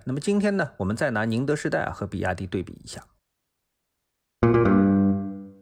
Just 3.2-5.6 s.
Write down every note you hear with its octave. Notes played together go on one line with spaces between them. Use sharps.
A#2
A#2
G2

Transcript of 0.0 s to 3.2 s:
那么今天呢，我们再拿宁德时代啊和比亚迪对比一下。